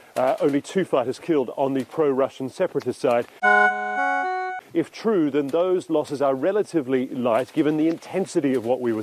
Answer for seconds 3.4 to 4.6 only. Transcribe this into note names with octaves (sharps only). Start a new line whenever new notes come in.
G#3 F#5
G#3
C#4
F#4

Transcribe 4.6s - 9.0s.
If true, then those losses are relatively light given the intensity of what we were